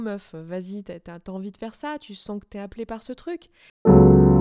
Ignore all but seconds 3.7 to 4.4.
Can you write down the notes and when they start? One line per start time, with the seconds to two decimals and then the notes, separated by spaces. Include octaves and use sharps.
3.85 C#2 C#3 F#3 B3 A4